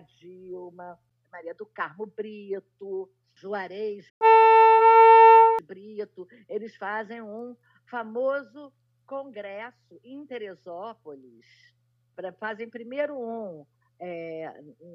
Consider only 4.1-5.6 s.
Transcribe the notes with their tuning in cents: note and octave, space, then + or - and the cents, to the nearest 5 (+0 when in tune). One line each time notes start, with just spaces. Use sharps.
A4 +30
A4 +45